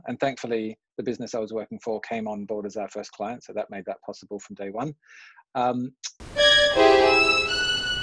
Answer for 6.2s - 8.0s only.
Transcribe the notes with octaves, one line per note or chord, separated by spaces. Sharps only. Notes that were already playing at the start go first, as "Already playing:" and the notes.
D5 G#6 A#6
E4 G4 G#4 C5 E5
E6
F#6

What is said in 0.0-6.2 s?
And thankfully, the business I was working for came on board as our first client. So that made that possible from day one. Um,